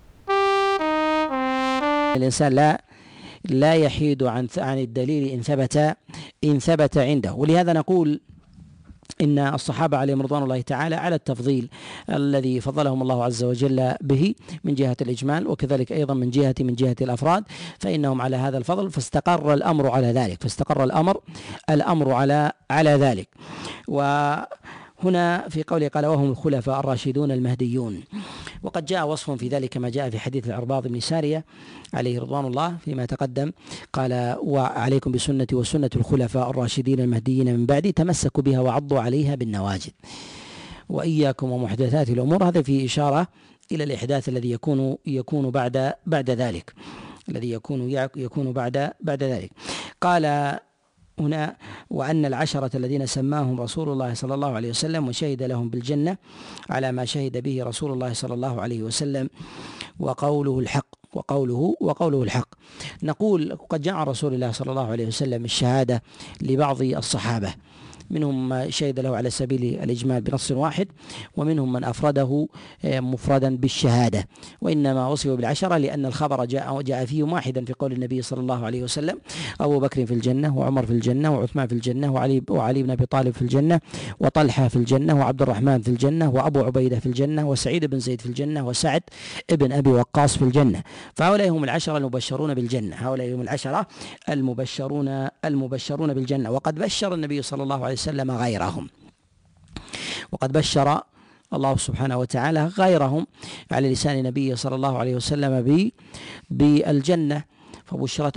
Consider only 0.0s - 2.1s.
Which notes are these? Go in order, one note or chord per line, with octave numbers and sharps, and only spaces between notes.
G4
D#4
C4
D4